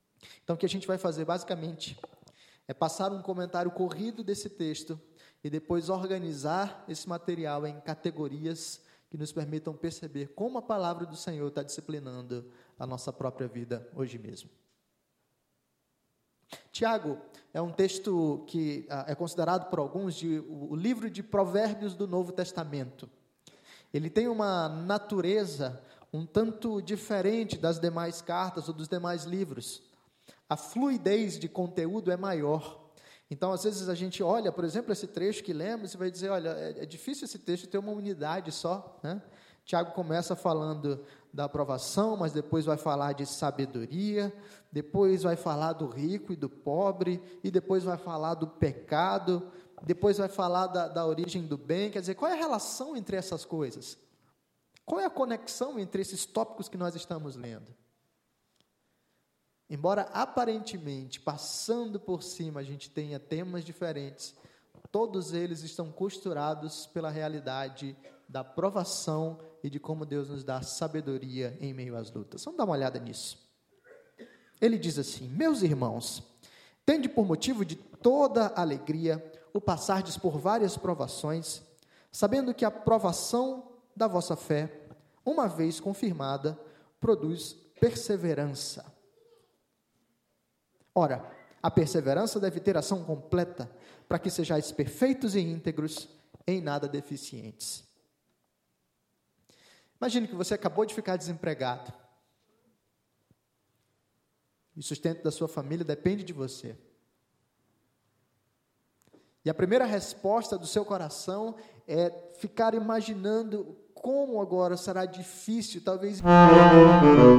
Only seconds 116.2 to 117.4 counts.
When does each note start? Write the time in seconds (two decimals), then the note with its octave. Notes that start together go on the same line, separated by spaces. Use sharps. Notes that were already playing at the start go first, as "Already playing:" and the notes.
116.23 F3
116.45 E3
116.53 F3
116.69 E3
116.85 F3
117.01 D3
117.16 B2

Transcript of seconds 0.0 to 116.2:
Então, o que a gente vai fazer basicamente é passar um comentário corrido desse texto e depois organizar esse material em categorias que nos permitam perceber como a palavra do Senhor está disciplinando a nossa própria vida hoje mesmo. Tiago é um texto que ah, é considerado por alguns de, o livro de provérbios do Novo Testamento. Ele tem uma natureza um tanto diferente das demais cartas ou dos demais livros. A fluidez de conteúdo é maior. Então, às vezes, a gente olha, por exemplo, esse trecho que lemos e vai dizer: olha, é, é difícil esse texto ter uma unidade só. Né? Tiago começa falando da aprovação, mas depois vai falar de sabedoria, depois vai falar do rico e do pobre, e depois vai falar do pecado, depois vai falar da, da origem do bem. Quer dizer, qual é a relação entre essas coisas? Qual é a conexão entre esses tópicos que nós estamos lendo? Embora aparentemente, passando por cima, a gente tenha temas diferentes, todos eles estão costurados pela realidade da provação e de como Deus nos dá sabedoria em meio às lutas. Vamos dar uma olhada nisso. Ele diz assim: Meus irmãos, tende por motivo de toda alegria o passardes por várias provações, sabendo que a provação da vossa fé, uma vez confirmada, produz perseverança. Ora, a perseverança deve ter ação completa, para que sejais perfeitos e íntegros, em nada deficientes. Imagine que você acabou de ficar desempregado. E o sustento da sua família depende de você. E a primeira resposta do seu coração é ficar imaginando como agora será difícil, talvez